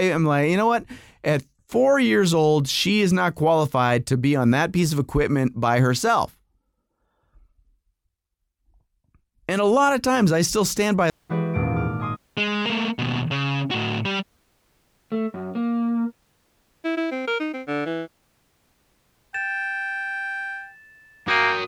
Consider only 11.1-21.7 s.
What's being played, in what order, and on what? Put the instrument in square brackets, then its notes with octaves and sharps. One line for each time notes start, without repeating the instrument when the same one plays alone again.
[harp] E3 G#3 F#4 G4 B4 D5
D#1 G#1 E2 A#2 D7
D6 F6
D#5 G#5 C6 D#6
[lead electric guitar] G#3
A3 A#3
D#2 B2
C#3
A2 F#4
G3
[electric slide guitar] A3
F#2
A#3
[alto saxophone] E4
E4
C4
A#4
D#4
C4
D3
E3
[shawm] G5 [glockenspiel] A6 E7
[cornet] A#3 [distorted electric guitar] F#4 A#4 [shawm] G5 [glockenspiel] D#6 D#7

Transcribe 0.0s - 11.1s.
am like, you know what, at four years old, she is not qualified to be on that piece of equipment by herself. And a lot of times I still stand by,